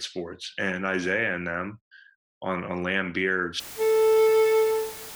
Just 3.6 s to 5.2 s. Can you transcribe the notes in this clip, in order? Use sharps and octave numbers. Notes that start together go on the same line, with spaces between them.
A4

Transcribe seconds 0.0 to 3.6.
sports. And Isiah and them on on Laimbeer's